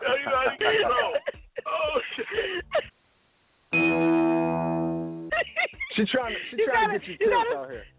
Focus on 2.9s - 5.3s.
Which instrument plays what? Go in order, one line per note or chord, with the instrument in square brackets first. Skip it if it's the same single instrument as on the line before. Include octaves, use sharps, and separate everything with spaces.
[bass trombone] E2 [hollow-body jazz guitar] E3 [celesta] D#7